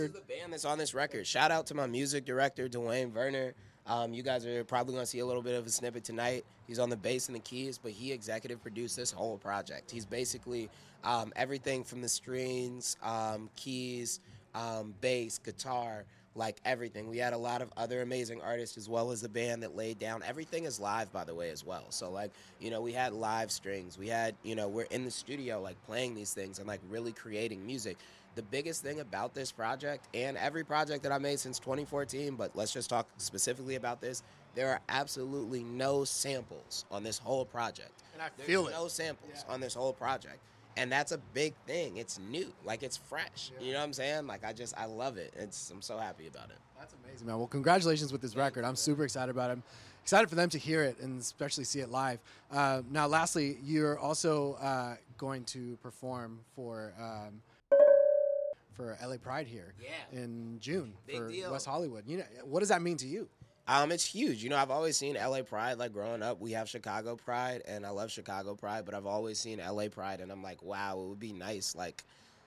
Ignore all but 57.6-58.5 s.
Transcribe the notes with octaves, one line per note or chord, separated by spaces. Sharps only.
C#5
D5
C#5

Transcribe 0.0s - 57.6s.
is the band that's on this record. Shout out to my music director, Dwayne Werner. Um, you guys are probably going to see a little bit of a snippet tonight. He's on the bass and the keys, but he executive produced this whole project. He's basically um, everything from the strings, um, keys, um, bass, guitar, like everything. We had a lot of other amazing artists as well as the band that laid down. Everything is live, by the way, as well. So, like, you know, we had live strings. We had, you know, we're in the studio, like, playing these things and, like, really creating music. The biggest thing about this project and every project that I made since 2014, but let's just talk specifically about this, there are absolutely no samples on this whole project. And I There's feel it. no samples Yeah. on this whole project. And that's a big thing. It's new. Like it's fresh. You know what I'm saying? Like I just I love it. It's I'm so happy about it. That's amazing, man. Well, congratulations with this record. I'm super excited about it. I'm excited for them to hear it and especially see it live. Uh, now, lastly, you're also uh, going to perform for um,